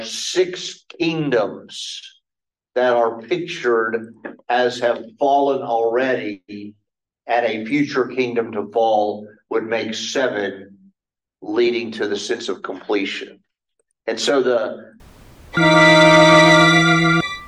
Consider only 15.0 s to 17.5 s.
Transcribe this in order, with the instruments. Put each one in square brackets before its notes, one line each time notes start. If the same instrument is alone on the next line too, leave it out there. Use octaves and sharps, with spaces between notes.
[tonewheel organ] E3 F5 [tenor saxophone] D#4 [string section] D6 B6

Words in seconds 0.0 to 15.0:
six kingdoms that are pictured as have fallen already, and a future kingdom to fall would make seven, leading to the sense of completion. And so the